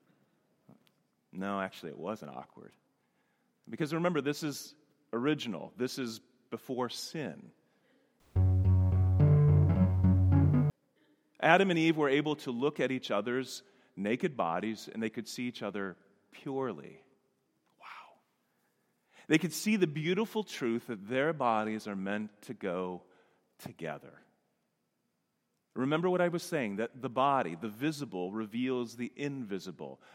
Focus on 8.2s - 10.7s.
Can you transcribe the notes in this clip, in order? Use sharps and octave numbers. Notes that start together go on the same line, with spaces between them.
F#2
F#2
F#2
D3
F#2
E3
F#2 F#3
F#2 F#3
D3 C#4
B3